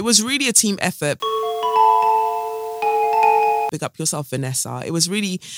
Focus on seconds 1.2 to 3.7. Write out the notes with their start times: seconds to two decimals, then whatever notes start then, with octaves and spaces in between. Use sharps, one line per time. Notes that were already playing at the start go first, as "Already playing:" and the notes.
1.22 A4 C#6
1.43 F5
1.62 A4 B5
1.76 A5
1.83 F5
2.02 A4 A5
2.23 F5
2.43 A4
2.63 F5
2.82 A4 G#5
3.03 F5
3.13 A5
3.23 A4 G#5
3.43 F5 G#5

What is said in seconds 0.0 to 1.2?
It was really a team effort.